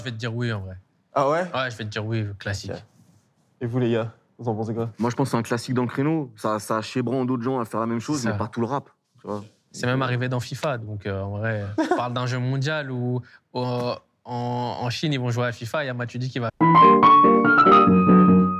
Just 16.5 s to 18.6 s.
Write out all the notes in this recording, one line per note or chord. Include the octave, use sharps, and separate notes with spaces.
E3 B5
C6
G3 A#3 D4
D3 C#6
G3 A#3 D4 F4
D3 F6
E6
G3 A#3 D4 F4
D#6
F#2
D3 F#3 B3
F#2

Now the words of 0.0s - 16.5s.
je vais te dire oui en vrai. Ah ouais? Ouais, je vais te dire oui, classique. Ok. Et vous, les gars? Vous en pensez quoi? Moi, je pense que c'est un classique dans le créneau. Ça, ça a chébran d'autres gens à faire la même chose, mais pas tout le rap. Tu vois C'est même arrivé dans FIFA, donc euh, en vrai, on parle d'un jeu mondial où euh, en, en Chine ils vont jouer à FIFA, il y a Matuidi qui va